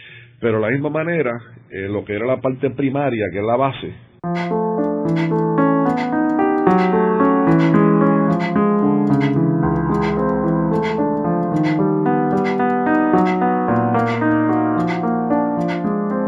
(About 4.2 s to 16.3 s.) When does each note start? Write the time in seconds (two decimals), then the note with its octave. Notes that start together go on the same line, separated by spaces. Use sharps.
4.24 F3
4.51 A3
4.78 D4
5.05 E3
5.31 A3
5.58 C#4
5.85 B3
6.12 D#4
6.39 G4
6.67 F#3
6.93 A3
7.20 C#4
7.47 E3
7.74 G#3
8.01 C#4
8.28 F3
8.56 G#3
8.82 D3
9.10 C#3
9.36 E3
9.63 C#2
9.90 G#3
10.17 C4
10.44 E3
10.71 A3
10.98 D4
11.24 F3
11.52 D#3
11.79 G3
12.06 B3
12.33 G3
12.59 B3
12.86 D#4
13.13 F#3
13.41 B3
13.68 A#2
13.94 A#3
14.21 D#4
14.49 F#4
14.76 F3
15.03 A#3
15.30 D4
15.57 F3
15.84 G#3
16.11 C4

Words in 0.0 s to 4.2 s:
Pero de la misma manera, eh, lo que era la parte primaria, que es la base,